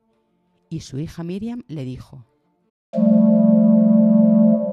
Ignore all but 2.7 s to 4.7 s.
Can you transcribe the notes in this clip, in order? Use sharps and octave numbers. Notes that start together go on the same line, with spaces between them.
F3 G3 A3